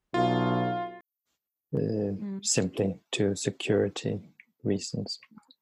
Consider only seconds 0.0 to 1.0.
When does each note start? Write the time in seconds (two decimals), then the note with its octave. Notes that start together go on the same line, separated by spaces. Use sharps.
0.14 B1 F4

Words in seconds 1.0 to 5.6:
uh, mm. simply to security reasons.